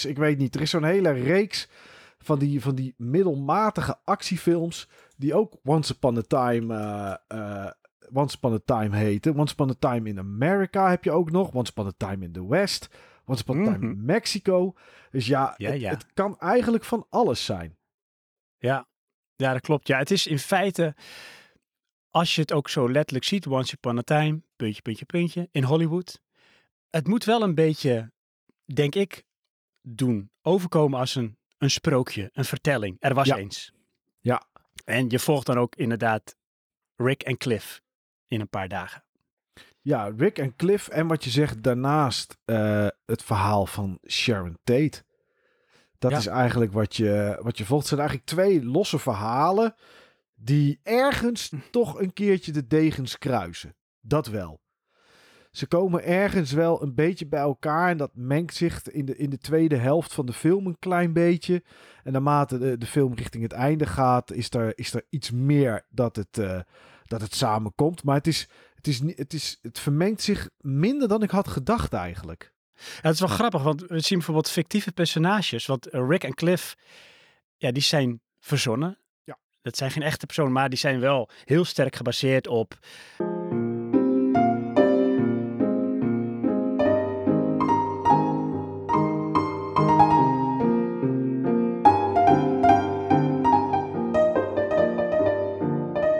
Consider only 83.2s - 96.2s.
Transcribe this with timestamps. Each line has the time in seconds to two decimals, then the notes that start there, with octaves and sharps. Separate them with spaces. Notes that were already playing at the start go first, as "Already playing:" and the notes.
Already playing: F3 G#3
83.51 A#2
83.93 G3 C4
84.35 A#2 F5
84.76 G3 C4 D5
85.18 A#2
85.60 G#3 C4
86.02 A#2
86.43 G#3 C4
86.79 D5
86.85 G2 D#5
87.27 D#3 G#3 C4
87.60 C6
87.68 G2 A#5
88.05 A#5
88.10 D#3 G#3 C4 G#5
88.52 G2
88.89 A#5
88.93 D#3 G#3 C6
89.35 G2 C6
89.76 D#3 G#3 C6
89.88 A#5
89.99 G#5
90.11 A#5
90.18 C3
90.60 F3 A#3
91.02 C3
91.44 F3 A#3
91.85 G2 G#5
92.16 F5
92.27 D3 G3 C4 G5
92.63 F5
92.69 G2 G5
93.10 D3 G3 C4 G5
93.45 A#5
93.52 G2 G#5
93.73 G5
93.94 F3 A#3
94.14 D#5
94.36 G2 C5
94.57 D5
94.71 D#5
94.77 F3 A#3 D5
94.98 D5
95.12 D#5
95.19 G2
95.26 D5
95.61 D3 F3 A#3
95.96 D5
96.03 D#5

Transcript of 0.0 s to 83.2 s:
Ik weet niet. Er is zo'n hele reeks van die, van die middelmatige actiefilms. Die ook Once Upon a Time. Uh, uh, Once Upon a Time heten. Once Upon a Time in America heb je ook nog. Once Upon a Time in the West. Once Upon a Time in Mexico. Dus ja, Ja, het, ja. het kan eigenlijk van alles zijn. Ja, ja, dat klopt. Ja, het is in feite, als je het ook zo letterlijk ziet, Once Upon a Time, puntje, puntje, puntje, in Hollywood. Het moet wel een beetje, denk ik, doen, overkomen als een, een sprookje, een vertelling. Er was Ja. eens. Ja. En je volgt dan ook inderdaad Rick en Cliff in een paar dagen. Ja, Rick en Cliff. En wat je zegt daarnaast eh, het verhaal van Sharon Tate. Dat Ja. is eigenlijk wat je, wat je volgt. Het zijn eigenlijk twee losse verhalen die ergens toch een keertje de degens kruisen. Dat wel. Ze komen ergens wel een beetje bij elkaar en dat mengt zich in de, in de tweede helft van de film een klein beetje. En naarmate de, de film richting het einde gaat, is er, is er iets meer dat het, eh, dat het samenkomt. Maar het is, het, is, het, is, het vermengt zich minder dan ik had gedacht eigenlijk. Ja, het is wel grappig, want we zien bijvoorbeeld fictieve personages. Want Rick en Cliff, ja, die zijn verzonnen. Dat zijn geen echte personen, maar die zijn wel heel sterk gebaseerd op